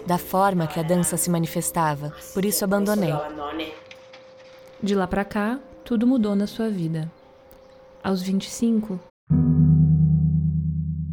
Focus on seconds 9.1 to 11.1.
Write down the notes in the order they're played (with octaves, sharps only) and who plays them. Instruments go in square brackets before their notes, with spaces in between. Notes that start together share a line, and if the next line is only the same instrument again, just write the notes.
[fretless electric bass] E2 D#3 F#3 B3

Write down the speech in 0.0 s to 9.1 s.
da forma que a dança se manifestava. Por isso abandonei. De lá para cá, tudo mudou na sua vida. Aos 25,